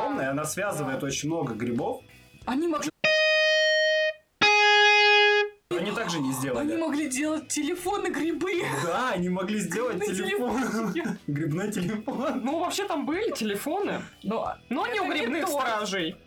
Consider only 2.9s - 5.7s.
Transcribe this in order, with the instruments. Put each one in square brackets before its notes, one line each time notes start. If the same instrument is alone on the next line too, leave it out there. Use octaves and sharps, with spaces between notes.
[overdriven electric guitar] D#5
G#4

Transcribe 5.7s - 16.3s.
Что они так же не Они сделали? могли делать телефоны грибы. Да, они могли сделать Грибные телефон. Грибной телефон. Ну, вообще там были телефоны, Но, но не у грибных то.